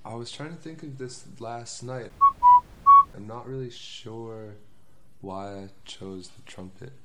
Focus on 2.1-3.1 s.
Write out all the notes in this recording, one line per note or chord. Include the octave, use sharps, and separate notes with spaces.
C#6
B5
C#6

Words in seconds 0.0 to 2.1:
I was trying to think of this last night.